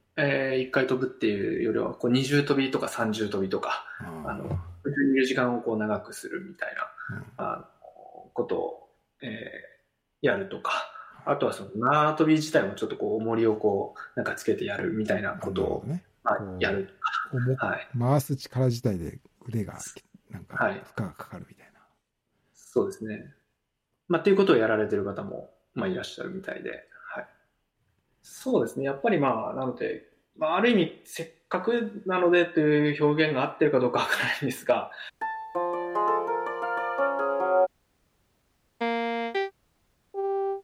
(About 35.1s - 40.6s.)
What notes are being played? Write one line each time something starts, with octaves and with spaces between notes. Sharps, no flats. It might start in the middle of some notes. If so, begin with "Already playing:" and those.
A5
F3
D5
G#3
A4
A#4
D5
F5
D5
C#4
G#4
F#3
A#3
G4
G4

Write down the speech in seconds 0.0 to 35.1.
う、えー、1回飛ぶっていうよりは、こう二重跳びとか三重跳びとか、あの、宇宙にいる時間をこう長くするみたいな、あのことを、えー、やるとか、あとはその縄跳び自体もちょっとこう重りをこう、なんかつけてやるみたいなことを、ね、まあ、やるとか。はい、回す力自体で腕が、なんか、負荷がかかるみたいな、はい。そうですね。まあ、っていうことをやられてる方も、まあ、いらっしゃるみたいで、はい。そうですね。やっぱりまあ、なので、まあ、ある意味、せっかくなのでという表現が合ってるかどうかわからないんですが、